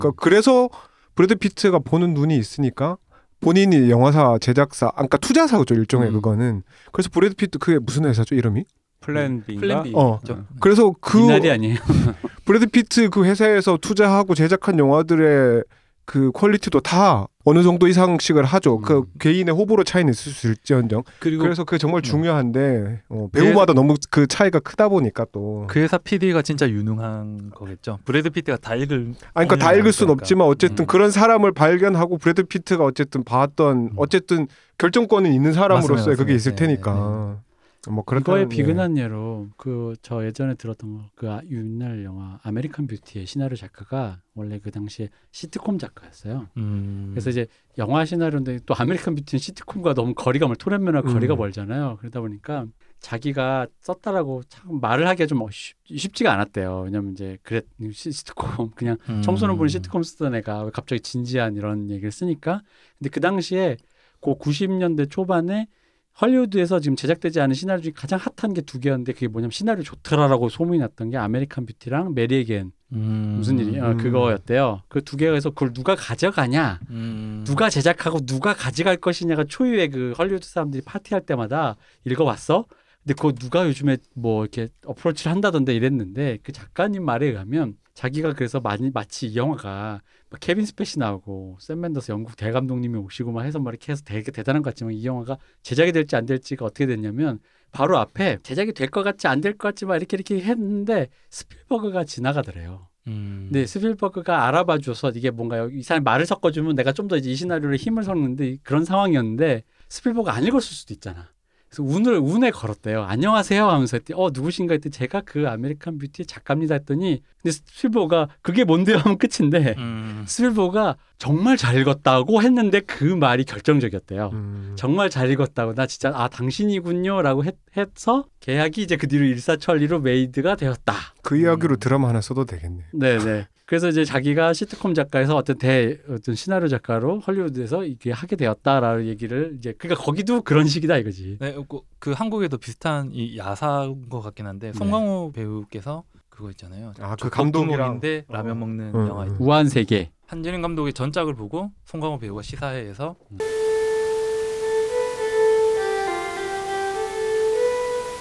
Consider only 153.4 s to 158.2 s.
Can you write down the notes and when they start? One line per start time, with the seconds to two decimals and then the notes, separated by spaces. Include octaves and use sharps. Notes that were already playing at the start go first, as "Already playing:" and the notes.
Already playing: A4
154.60 A4
154.90 B4
155.19 A4
155.78 G4
156.07 F4
156.36 G4
156.66 G4
156.95 A4
157.55 B4